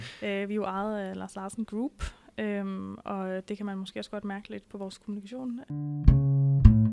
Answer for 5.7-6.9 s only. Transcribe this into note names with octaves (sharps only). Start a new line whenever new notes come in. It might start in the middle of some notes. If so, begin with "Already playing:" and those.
Already playing: D3
C#3
A2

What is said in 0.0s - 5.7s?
øh, vi er jo ejet af Lars Larsen Group, øhm, og det kan man måske også godt mærke lidt på vores kommunikation.